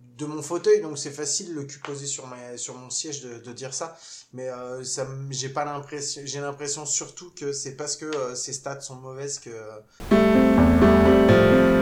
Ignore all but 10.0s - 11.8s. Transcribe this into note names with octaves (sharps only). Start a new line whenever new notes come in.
G3 A3
C4
E2
G3 A3
G3 C4
A2 F3
C4